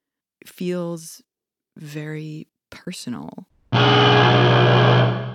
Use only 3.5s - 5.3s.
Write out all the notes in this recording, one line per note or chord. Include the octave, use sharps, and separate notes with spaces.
B1 G#4